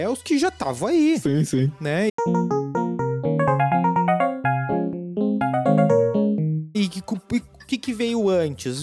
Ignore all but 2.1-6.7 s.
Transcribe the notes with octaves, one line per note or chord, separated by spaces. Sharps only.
A#4
F3 A#3
A#4
C#3 G#4
F3 A#3 A#4
C3 A#4
D#3 A#3 C#4
C#5
C#3 G#4 C5
F5 G#5
F3 C4 F5 G#5
A#4
F3 A#4
D#5 F#5
C4 C#5 F5
C3 F5 G#5
F3 G#3 C#4
F3
G#3 C4
C3 F5 G#5
D#5 F#5
D#3 G#3 C4 C#5 F5
C#5 F5
A#2 A#4 C#5
G#3 C#4
D#3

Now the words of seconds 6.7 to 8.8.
E que e O que, que veio antes?